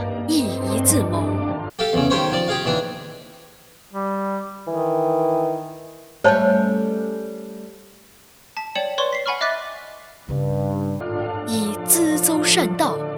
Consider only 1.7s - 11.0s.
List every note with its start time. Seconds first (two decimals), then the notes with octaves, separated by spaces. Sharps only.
1.79 G4 A4 F5
1.93 E2 C#3
2.10 D#3 G4 C5 C#5
2.32 F3 D5
2.48 G4 G#4 F5
2.65 D#2 E3 D4
3.93 G3
4.67 D#3 E3
6.24 G3 A3 C#4 C5 C#5 A5
8.57 A5 B6
8.75 C#5 D5 G5 C#7 E7 F#7
8.98 B4 C#5 D5 C6 C#6 G7
9.13 B6 C7
9.26 F#5 G#5 B5 C#6 F6
9.41 D#5 E5 D6 F#6 A6 B6
10.29 G2 C#3 C#4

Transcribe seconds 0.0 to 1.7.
亦宜自谋，